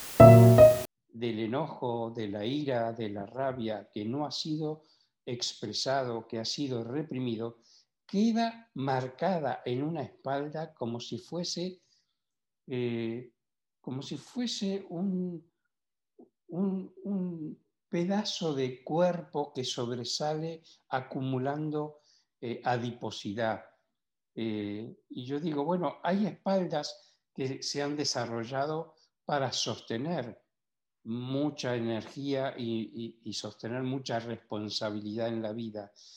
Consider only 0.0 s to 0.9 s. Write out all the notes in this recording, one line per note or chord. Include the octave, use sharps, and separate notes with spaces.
A#2 F#3 E5
D#5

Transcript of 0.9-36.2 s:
del enojo, de la ira, de la rabia que no ha sido expresado, que ha sido reprimido, queda marcada en una espalda como si fuese, eh, como si fuese un, un, pedazo de cuerpo que sobresale acumulando eh, adiposidad. Eh, y yo digo, bueno, hay espaldas que se han desarrollado para sostener mucha energía y, sostener mucha responsabilidad en la vida,